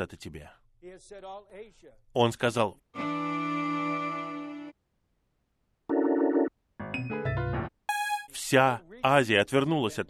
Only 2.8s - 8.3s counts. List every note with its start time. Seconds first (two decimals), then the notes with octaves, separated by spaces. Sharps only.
2.96 E3 D4 D6
5.89 C#4 D4 E4 F#4 A4 A#4
6.80 G#1
6.94 B2 B3 C4 D#7
7.10 D3 A3 D4 G#4 B4
7.25 C#2 G#2 C3 E5 A6
7.37 F4 B4
7.53 D1 A#1 D#2
7.89 G#5